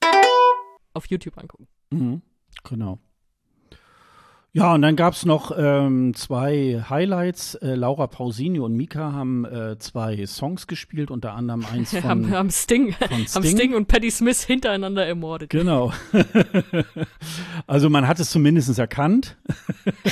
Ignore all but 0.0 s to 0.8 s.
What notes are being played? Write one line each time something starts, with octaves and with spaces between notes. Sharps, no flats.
E4
G4
B4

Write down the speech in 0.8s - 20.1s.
auf YouTube angucken. Mhm, genau. Ja, und dann gab's noch ähm, zwei Highlights. Äh, Laura Pausini und Mika haben äh, zwei Songs gespielt, unter anderem eins von, haben, haben, Sting, von Sting. haben Sting und Patti Smith hintereinander ermordet. Genau. also man hat es zumindest erkannt.